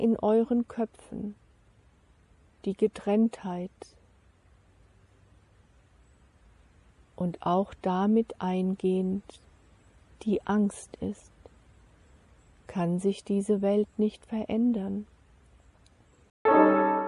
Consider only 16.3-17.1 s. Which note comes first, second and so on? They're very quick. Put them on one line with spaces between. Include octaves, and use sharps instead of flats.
A4 C#4 D#4 G3